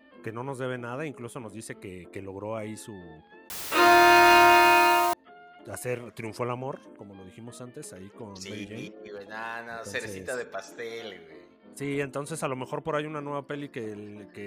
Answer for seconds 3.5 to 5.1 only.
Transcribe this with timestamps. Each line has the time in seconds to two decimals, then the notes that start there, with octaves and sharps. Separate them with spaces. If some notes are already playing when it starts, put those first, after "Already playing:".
3.72 D#4 F4